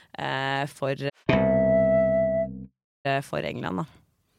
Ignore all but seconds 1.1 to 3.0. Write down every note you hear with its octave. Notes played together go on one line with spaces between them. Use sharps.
C2 B2 E5